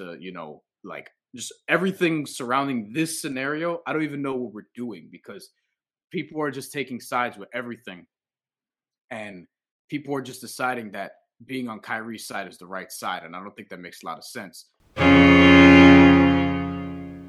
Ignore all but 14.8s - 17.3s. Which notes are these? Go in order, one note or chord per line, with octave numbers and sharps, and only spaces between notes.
F2 C#3 F4